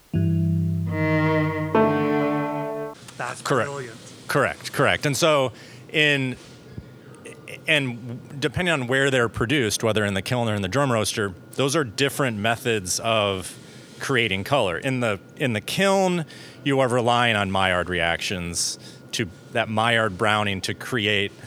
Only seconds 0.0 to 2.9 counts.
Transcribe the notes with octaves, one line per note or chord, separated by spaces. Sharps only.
G2 E3
D#3
D3 A3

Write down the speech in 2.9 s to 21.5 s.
That's Correct. brilliant. Correct, correct. And so in and depending on where they're produced, whether in the kiln or in the drum roaster, those are different methods of creating color. In the in the kiln, you are relying on Maillard reactions to that Maillard browning to create